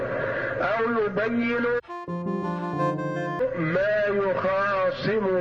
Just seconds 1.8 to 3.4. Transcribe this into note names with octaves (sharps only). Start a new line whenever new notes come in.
F4
F3 F4
G3 F4
F3 D4
F4
D3
D#3 C5
C5
F4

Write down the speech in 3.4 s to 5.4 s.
ما يخاصم